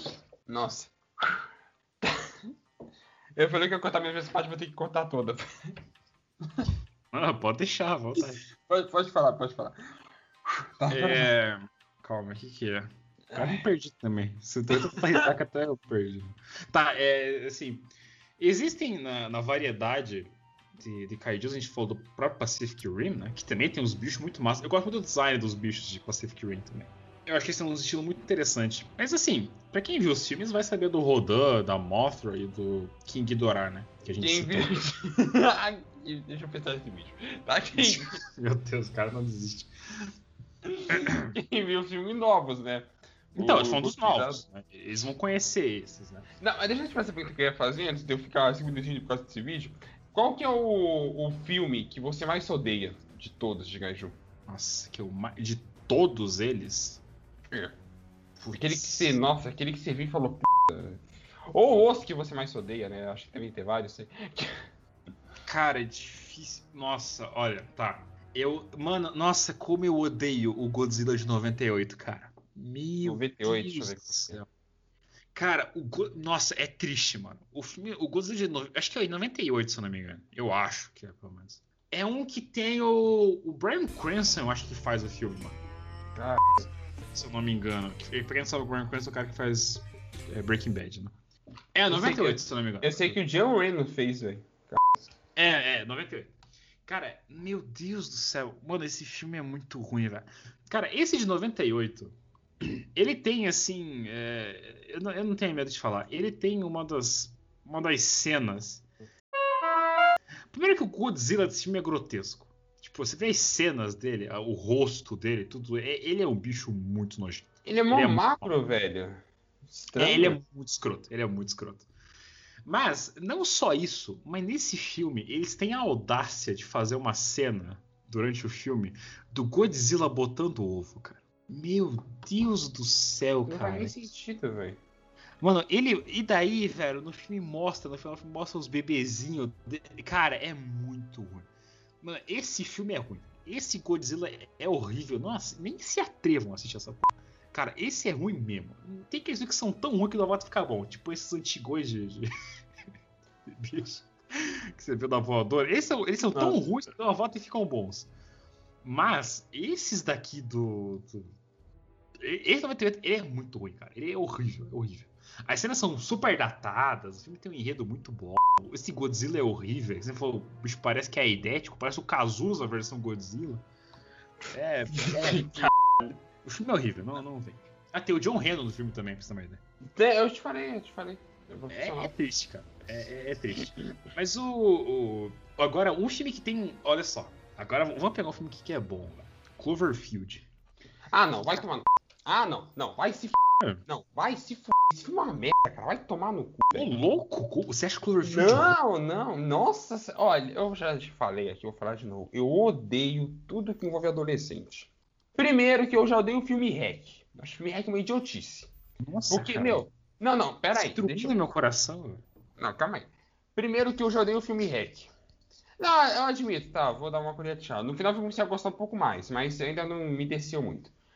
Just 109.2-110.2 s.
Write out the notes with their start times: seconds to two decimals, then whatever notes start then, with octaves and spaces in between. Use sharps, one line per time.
109.34 C#5
109.50 C5
109.62 E4
109.75 E4
109.97 F5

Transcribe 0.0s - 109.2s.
Nossa. Eu falei que ia cortar minha parte, vou ter que cortar toda. Ah, pode deixar, volta aí. Pode, pode falar, pode falar. Tá, é... Calma, o que que é? Eu me perdi também. Se tenta ressaca até eu perdi. Tá, é assim. Existem na, na variedade de, de kaijus, a gente falou do próprio Pacific Rim, né? Que também tem uns bichos muito massa. Eu gosto muito do design dos bichos de Pacific Rim também. Eu acho que esse é um estilo muito interessante. Mas assim, pra quem viu os filmes vai saber do Rodan, da Mothra e do King Ghidorah, né? Que a gente quem viu... Deixa eu pensar nesse bicho. Tá, quem... Meu Deus, o cara não desiste. Quem viu os filmes novos, né? Então, eles são dos novos. Né? Eles vão conhecer esses, né? Não, mas deixa eu te fazer o que eu ia fazer antes de eu ficar cinco minutinhos por causa desse vídeo. Qual que é o, o filme que você mais odeia de todos de Gaiju? Nossa, que eu de todos eles? É. Aquele que você, nossa, aquele que você viu e falou, Puta. Ou os que você mais odeia, né? Acho que também tem vários. Sei. Cara, é difícil. Nossa, olha, tá. Eu, mano, nossa, como eu odeio o Godzilla de 98, cara. Meu 98, Deus deixa eu ver. Cara, o Go... nossa, é triste, mano. O filme, o Godzilla de no... acho que é em 98, se eu não me engano. Eu acho que é, pelo menos. É um que tem o o Brian Cranston, eu acho que faz o filme, mano. Ah, se eu não me engano. Pra quem sabe o Brian Cranston é o cara que faz é, Breaking Bad, né? É, 98, se eu não me engano. Eu sei que o John Reynolds fez, velho. É, é, 98. Cara, meu Deus do céu. Mano, esse filme é muito ruim, velho. Cara, esse de 98 ele tem, assim. É, eu, não, eu, não, tenho medo de falar. Ele tem uma das, uma das cenas.